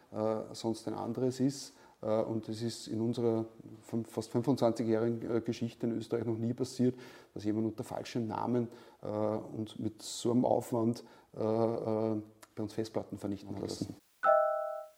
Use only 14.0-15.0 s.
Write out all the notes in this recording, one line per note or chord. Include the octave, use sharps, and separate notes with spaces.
D#5 E5 G5 E6 F#6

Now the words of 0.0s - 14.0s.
äh, sonst ein anderes ist. Äh, und es ist in unserer fast 25-jährigen äh, Geschichte in Österreich noch nie passiert, dass jemand unter falschem Namen äh, und mit so einem Aufwand bei uns Festplatten vernichten hat lassen.